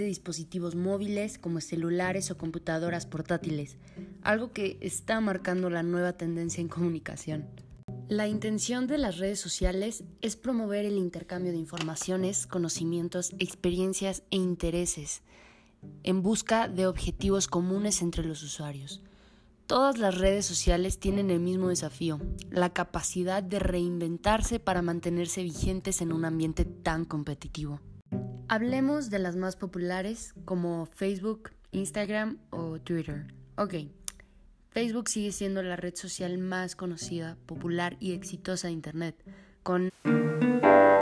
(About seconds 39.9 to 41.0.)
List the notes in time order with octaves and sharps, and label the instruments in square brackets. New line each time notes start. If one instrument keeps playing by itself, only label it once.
[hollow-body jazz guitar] D3 D#3 A#3
B3
[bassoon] G2 [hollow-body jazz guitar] E4 G#4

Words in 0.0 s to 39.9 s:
dispositivos móviles como celulares o computadoras portátiles, algo que está marcando la nueva tendencia en comunicación. La intención de las redes sociales es promover el intercambio de informaciones, conocimientos, experiencias e intereses en busca de objetivos comunes entre los usuarios. Todas las redes sociales tienen el mismo desafío, la capacidad de reinventarse para mantenerse vigentes en un ambiente tan competitivo. Hablemos de las más populares como Facebook, Instagram o Twitter. Ok, Facebook sigue siendo la red social más conocida, popular y exitosa de Internet, con